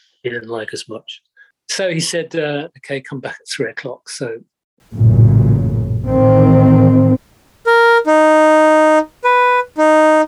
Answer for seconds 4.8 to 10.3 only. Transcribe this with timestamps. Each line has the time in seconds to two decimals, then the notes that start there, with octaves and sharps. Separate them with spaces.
4.93 A1 F#2 A#2 C#3
6.08 A1 D#3 C4
7.67 A#4
8.07 D#4
9.24 B4
9.78 D#4